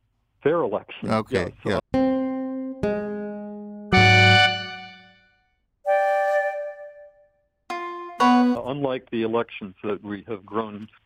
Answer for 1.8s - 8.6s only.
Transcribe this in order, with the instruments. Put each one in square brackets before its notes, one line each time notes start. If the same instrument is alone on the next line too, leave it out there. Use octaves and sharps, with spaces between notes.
[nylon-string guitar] C4
G#3
[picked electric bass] G#2 F#3 [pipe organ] D5 F#5
[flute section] D5 G5
[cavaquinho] F4
[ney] B3 [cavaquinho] B4 C#5 F#5